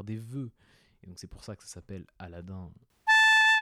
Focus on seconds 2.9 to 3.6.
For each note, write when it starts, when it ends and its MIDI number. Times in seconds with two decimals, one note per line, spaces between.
3.07 3.59 81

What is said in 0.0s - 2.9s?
des vœux. Et donc c'est pour ça que ça s'appelle Aladdin,